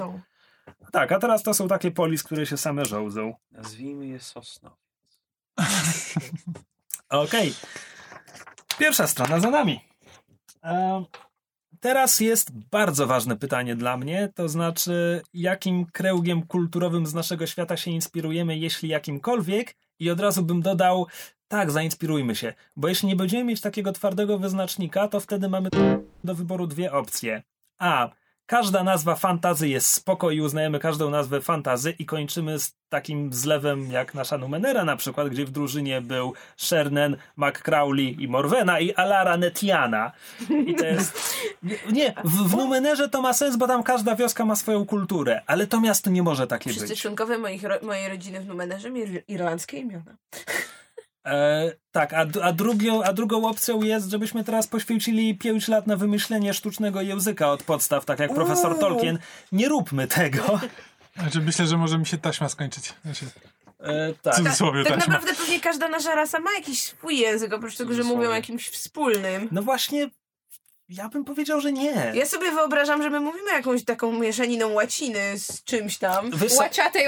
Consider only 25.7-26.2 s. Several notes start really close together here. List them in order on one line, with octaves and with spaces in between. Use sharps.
D#3 G3 C3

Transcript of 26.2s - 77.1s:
do wyboru dwie opcje. A. Każda nazwa fantazy jest spoko i uznajemy każdą nazwę fantazy i kończymy z takim zlewem jak nasza Numenera na przykład, gdzie w drużynie był Shernen, McCrowley i Morwena i Alara Netiana. I to jest... Nie, w, w Numenerze to ma sens, bo tam każda wioska ma swoją kulturę, ale to miasto nie może takie Wszyscy być. członkowie moich, mojej rodziny w Numenerze mieli irlandzkie imiona. E, tak, a, a, drugią, a drugą opcją jest, żebyśmy teraz poświęcili 5 lat na wymyślenie sztucznego języka od podstaw, tak jak profesor Uuu. Tolkien. Nie róbmy tego. Znaczy, myślę, że może mi się taśma skończyć. Znaczy, E, w tak. cudzysłowie Tak taśma. naprawdę pewnie każda nasza rasa ma jakiś swój język, oprócz tego, że mówią jakimś wspólnym. No właśnie, ja bym powiedział, że nie. Ja sobie wyobrażam, że my mówimy jakąś taką mieszaniną łaciny z czymś tam. Co, Łaciatej